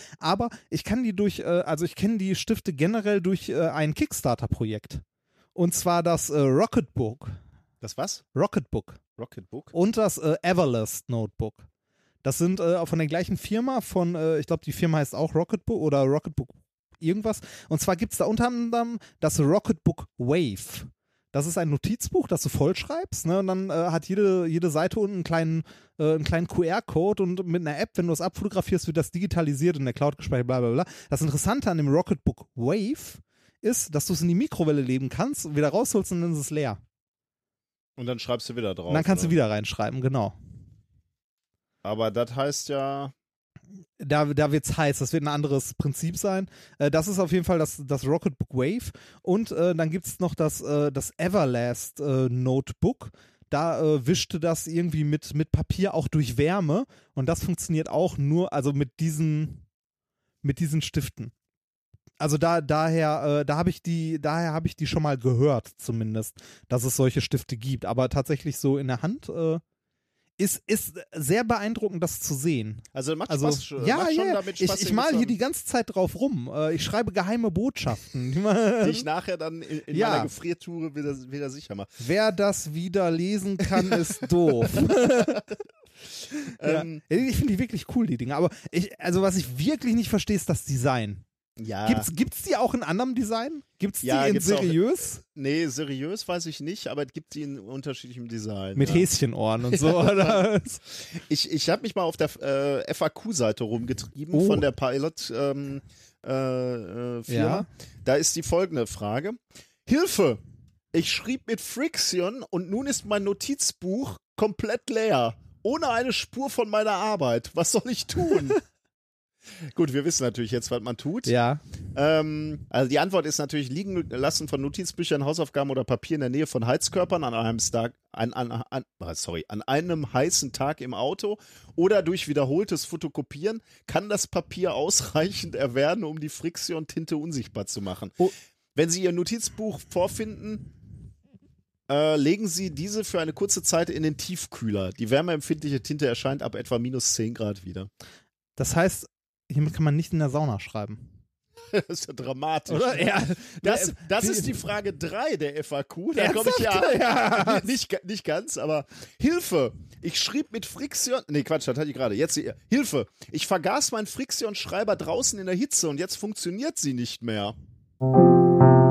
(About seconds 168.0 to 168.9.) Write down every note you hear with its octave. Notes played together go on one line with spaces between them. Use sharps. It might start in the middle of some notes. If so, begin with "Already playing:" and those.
Already playing: C3
F3 C4 G4
C3